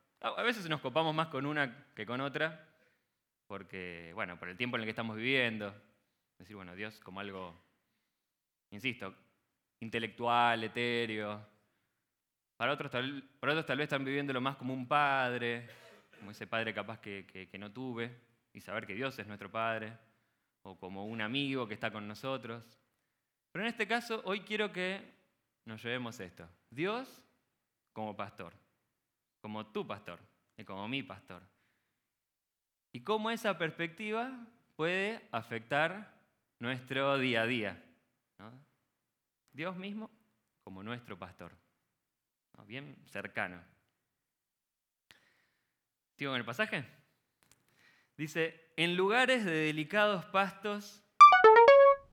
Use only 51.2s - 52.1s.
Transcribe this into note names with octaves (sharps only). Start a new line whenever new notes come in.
D6
F#5
A4
A#4
C#5